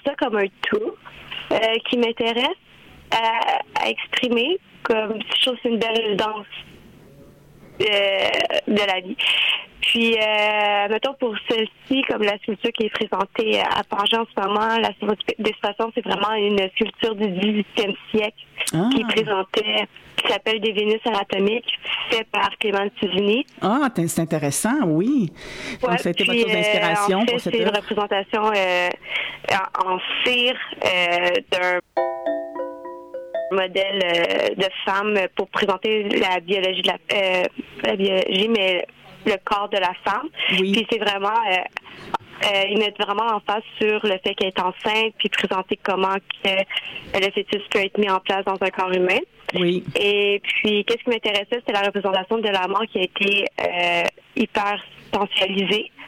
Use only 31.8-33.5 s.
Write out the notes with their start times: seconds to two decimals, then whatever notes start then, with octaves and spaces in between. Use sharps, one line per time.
31.97 F4 C5 E5 G5
32.26 D4 E5
32.55 F4 C5
32.85 F4
33.14 C5
33.34 E5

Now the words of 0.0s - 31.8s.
ça comme un tout qui m'intéresse à, à, exprimer. Comme je trouve que c'est une belle danse euh, de la vie. Puis, euh, mettons pour celle-ci, comme la sculpture qui est présentée à Pangé en ce moment, la façon, c'est vraiment une sculpture du 18e siècle ah. qui présentait, qui s'appelle Des Vénus anatomiques, fait par Clément Tuzini. Ah, c'est intéressant, oui. Ouais, c'était votre source d'inspiration euh, pour cette C'est une représentation euh, en cire euh, d'un